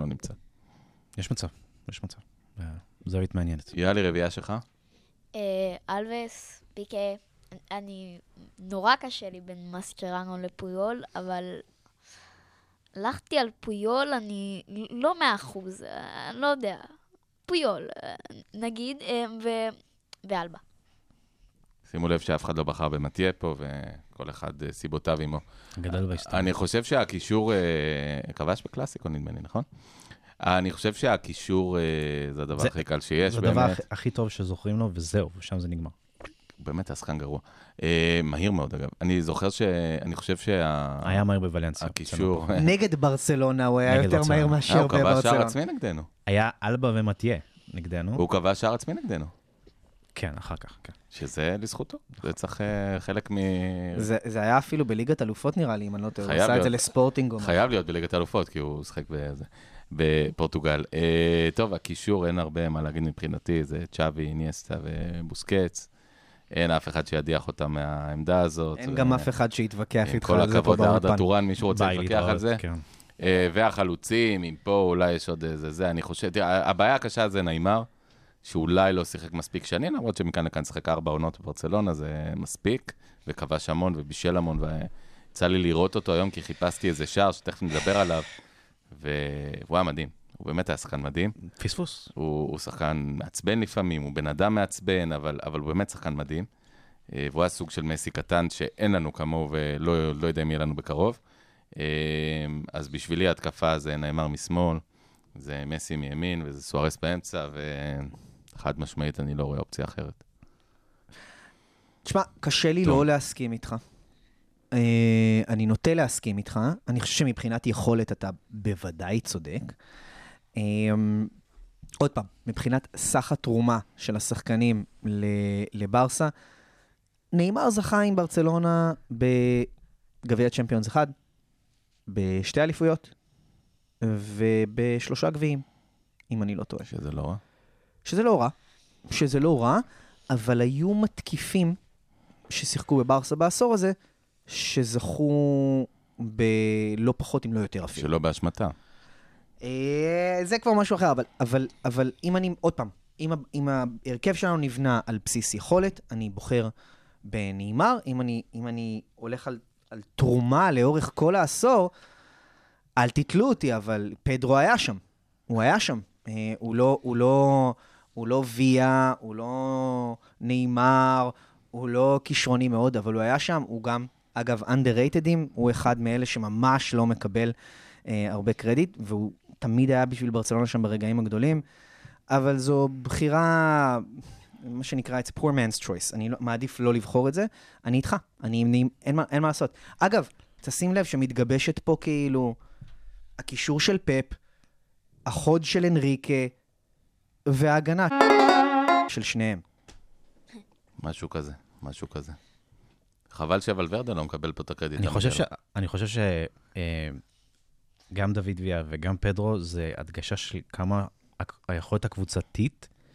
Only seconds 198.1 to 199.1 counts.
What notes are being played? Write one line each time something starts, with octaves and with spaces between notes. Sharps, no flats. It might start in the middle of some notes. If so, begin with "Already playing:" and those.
Already playing: C#4
A4
G#4
G4
F#4
F4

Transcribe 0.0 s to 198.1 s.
לא נמצא. יש מצב, יש מצב. אה, זווית מעניינת. יאללה, רביעייה שלך? אה, אלווס, פיקה, אני, נורא קשה לי בין מסצ'רנו לפויול, אבל הלכתי על פויול, אני לא מאה אחוז, אני לא יודע, פויול, נגיד, ו... ואלבה. שימו לב שאף אחד לא בחר במטיה פה, וכל אחד אה, סיבותיו עמו. גדל בהיסטוריה. אני חושב שהקישור, אה, כבש בקלאסיקו נדמה לי, נכון? אני חושב שהקישור אה, זה הדבר זה- הכי קל שיש, זה הדבר באמת. הכי- הכי טוב שזוכרים לו, וזהו, ושם זה נגמר. באמת השחקן גרוע. אה, מהיר מאוד, אגב. אני זוכר ש... אני חושב שה... היה מהר בוולנסיה. הקישור... נגד ברצלונה הוא היה יותר אה, מאשר הוא כבש שער בברצלונה. עצמי נגדנו. היה אלבה ומטיה נגדנו. הוא כבש שער עצמי נגדנו. כן, אחר כך, כן. שזה לזכותו. זה צריך אה, חלק מ... זה זה היה אפילו בליגת אלופות נראה לי, אם אני לא טועה. הוא חייב עשה את זה להיות. לספורטינג. חייב להיות בליגת האלופות, כי הוא בזה, בפורטוגל. אה, טוב, הקישור, אין הרבה מה להגיד מבחינתי, זה צ'אבי, איניאסטה ובוסקץ. אין אף אחד שידיח אותם מהעמדה הזאת. אין ו- גם אף אחד שיתווכח איתך כל על זה פה הכבוד לארדה באולפן. טורן, מישהו רוצה להתווכח על זה? כן. אה, והחלוצים, אם פה אולי יש עוד איזה זה, אני חושב, תראה, הבעיה הקשה זה נעימר, שאולי לא שיחק מספיק שנים, למרות שמכאן לכאן שיחק ארבע עונות בברצלונה, זה מספיק, וכבש המון ובישל המון, ויצא לי לראות אותו היום, כי חיפשתי איזה שער שתכף נדבר עליו, והוא היה מדהים, הוא באמת היה שחקן מדהים. פספוס. הוא, הוא שחקן מעצבן לפעמים, הוא בן אדם מעצבן, אבל, אבל הוא באמת שחקן מדהים. אה, והוא היה סוג של מסי קטן שאין לנו כמוהו ולא לא יודע אם יהיה לנו בקרוב. אה, אז בשבילי ההתקפה זה נאמר משמאל, זה מסי מימין וזה סוארס באמצע, וחד משמעית אני לא רואה אופציה אחרת. תשמע, קשה לי טוב. לא להסכים איתך. אה, אני נוטה להסכים איתך. אני חושב שמבחינת יכולת אתה בוודאי צודק. אה, עוד פעם, מבחינת סך התרומה של השחקנים לברסה, נאמר זכה עם ברצלונה בגביע צ'מפיונס אחד, בשתי אליפויות ובשלושה גביעים, אם אני לא טועה. שזה לא רע. שזה לא רע, שזה לא רע, אבל היו מתקיפים ששיחקו בברסה בעשור הזה, שזכו בלא פחות אם לא יותר אפילו. שלא באשמתה. אה, זה כבר משהו אחר, אבל, אבל, אבל אם אני, עוד פעם, אם, אם ההרכב שלנו נבנה על בסיס יכולת, אני בוחר בנעימר. אם אני, אם אני הולך על, על תרומה לאורך כל העשור, אל תתלו אותי, אבל פדרו היה שם. הוא היה שם. אה, הוא לא, הוא לא, הוא לא ויה, הוא לא נעימר, הוא לא כישרוני מאוד, אבל הוא היה שם. הוא גם, אגב, underratedים, הוא אחד מאלה שממש לא מקבל אה, הרבה קרדיט, והוא תמיד היה בשביל ברצלונה שם ברגעים הגדולים, אבל זו בחירה, מה שנקרא, it's poor man's choice. אני לא, מעדיף לא לבחור את זה. אני איתך, אני, אני, אין, מה, אין מה לעשות. אגב, תשים לב שמתגבשת פה כאילו הקישור של פפ, החוד של אנריקה וההגנה